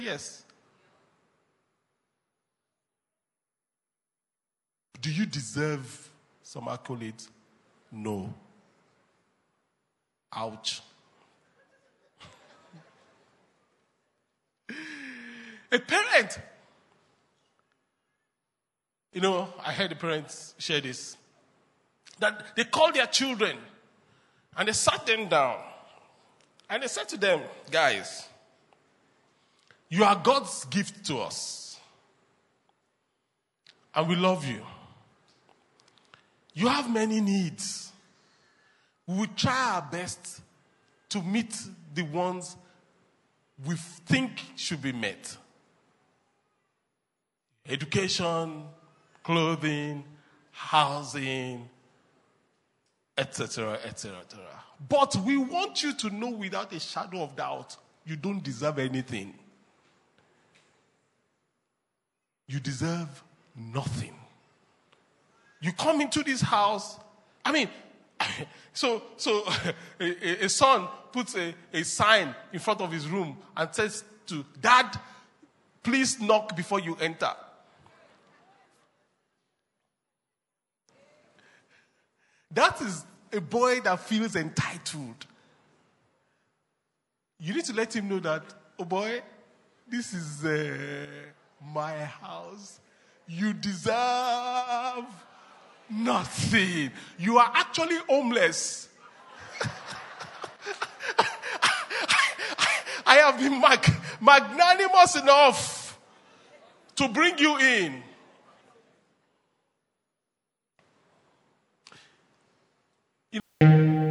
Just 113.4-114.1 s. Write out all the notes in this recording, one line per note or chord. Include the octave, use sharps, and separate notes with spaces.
D#3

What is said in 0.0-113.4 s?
Yes. Do you deserve some accolades? No. Ouch. A parent, you know, I heard the parents share this, that they called their children and they sat them down and they said to them, guys, you are God's gift to us. And we love you. You have many needs. We will try our best to meet the ones we think should be met education, clothing, housing, etc., etc., etc. But we want you to know without a shadow of doubt, you don't deserve anything. You deserve nothing. You come into this house. I mean, so so a, a son puts a, a sign in front of his room and says to dad, please knock before you enter. That is a boy that feels entitled. You need to let him know that, oh boy, this is uh, my house. You deserve nothing. You are actually homeless. I have been mag- magnanimous enough to bring you in. You